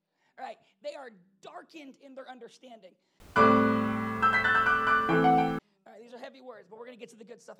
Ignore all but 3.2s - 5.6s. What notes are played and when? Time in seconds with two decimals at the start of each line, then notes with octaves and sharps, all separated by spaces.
3.36 A2 G3 C4 D6 F#6
4.22 E6 G6
4.33 G6 B6
4.44 F#6 A6
4.55 E6 G6
4.66 D6 F#6
4.87 D6 F#6
5.09 E3 A3 C4 G5
5.24 F#5
5.38 G5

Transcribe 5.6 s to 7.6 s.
All right, these are heavy words, but we're going to get to the good stuff,